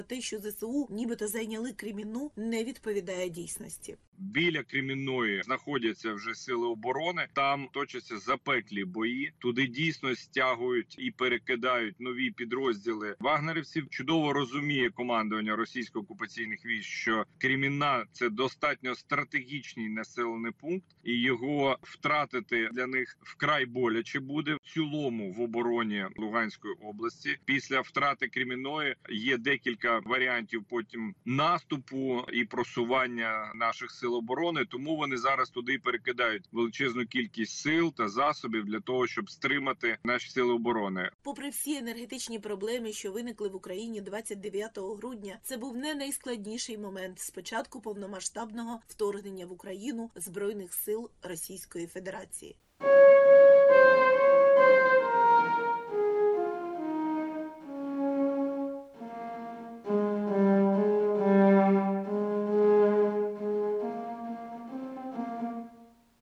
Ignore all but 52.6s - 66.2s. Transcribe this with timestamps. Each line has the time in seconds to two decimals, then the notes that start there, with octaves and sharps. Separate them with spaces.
52.82 C#5
53.26 C#5
53.71 C5
54.14 C#5
54.58 C5
55.03 A#4
55.90 G#4
56.34 F4
56.78 D#4
57.66 C#4
58.98 A#3
59.86 G#3
60.29 G3
60.74 G#3
61.18 G3
62.06 G#3
62.49 G#3
63.37 G#3
63.81 A#3
64.26 A#3
64.69 C4
65.13 A#3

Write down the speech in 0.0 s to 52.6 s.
те, що ЗСУ нібито зайняли Кремінну, не відповідає дійсності. Біля Кремінної знаходяться вже сили оборони. Там точаться запеклі бої. Туди дійсно стягують і перекидають нові підрозділи вагнерівців. Чудово розуміє командування російської окупаційних військ, що Кремінна– це достатньо стратегічний населений пункт, і його втратити для них вкрай боляче буде в цілому в обороні Луганської області. Після втрати Кремінної є декілька варіантів потім наступу і просування наших сил оборони. Тому вони зараз туди перекидають величезну кількість сил та засобів для того, щоб стримати наші сили оборони. Попри всі енергетичні проблеми, що виникли в Україні 29 грудня, це був не найскладніший момент з початку повномасштабного вторгнення в Україну збройних сил Російської Федерації.